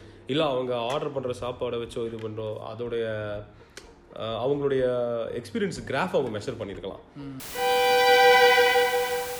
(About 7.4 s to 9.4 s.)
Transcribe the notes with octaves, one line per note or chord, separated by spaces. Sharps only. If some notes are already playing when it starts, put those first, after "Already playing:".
B4 G5